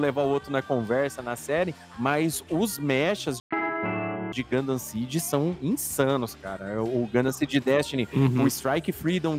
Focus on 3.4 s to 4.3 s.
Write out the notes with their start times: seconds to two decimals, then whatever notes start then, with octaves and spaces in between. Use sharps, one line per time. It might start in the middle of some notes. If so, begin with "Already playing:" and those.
3.52 E4 G#4
3.83 A2 F#3 A3 D4